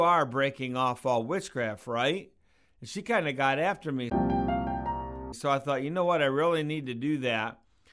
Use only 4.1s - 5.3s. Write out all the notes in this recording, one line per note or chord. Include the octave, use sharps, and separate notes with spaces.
C2 A#2 F3 G5
G5
F5
G5
A#5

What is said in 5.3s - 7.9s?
So I thought, you know what? I really need to do that.